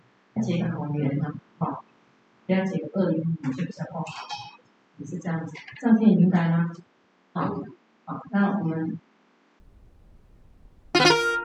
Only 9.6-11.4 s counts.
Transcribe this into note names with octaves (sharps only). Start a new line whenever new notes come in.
F4
B3
F4
A#4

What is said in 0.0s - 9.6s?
结个好缘嘛，好，不要结个恶因缘就比较不好，也是这样子，这样可以明白吗？好，好，那我们。